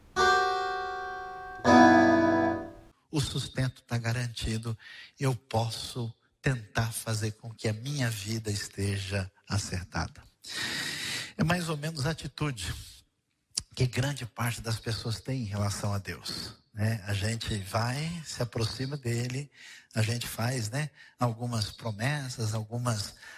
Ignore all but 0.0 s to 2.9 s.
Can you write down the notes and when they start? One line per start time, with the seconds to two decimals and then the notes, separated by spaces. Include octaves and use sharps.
0.17 F#4 G4 A#4 C5
1.65 B1 G2 B3 D#4 E4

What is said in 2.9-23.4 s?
o sustento está garantido, eu posso tentar fazer com que a minha vida esteja acertada. É mais ou menos a atitude que grande parte das pessoas tem em relação a Deus. Né? A gente vai, se aproxima dele, a gente faz né, algumas promessas, algumas